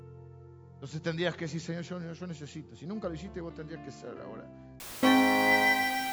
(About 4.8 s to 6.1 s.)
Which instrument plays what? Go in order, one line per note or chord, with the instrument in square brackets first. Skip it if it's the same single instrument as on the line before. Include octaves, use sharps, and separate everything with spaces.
[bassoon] G#2 [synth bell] C4 C#6 A6 [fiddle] G5 [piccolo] B6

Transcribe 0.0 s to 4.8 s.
Entonces tendrías que decir, Señor, yo, yo necesito. Si nunca lo hiciste, vos tendrías que ser ahora.